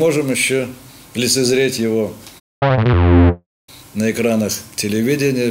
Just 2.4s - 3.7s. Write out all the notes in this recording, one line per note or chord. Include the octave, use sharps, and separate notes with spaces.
C#3
C3
A2
B2
F2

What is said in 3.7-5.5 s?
на экранах телевидения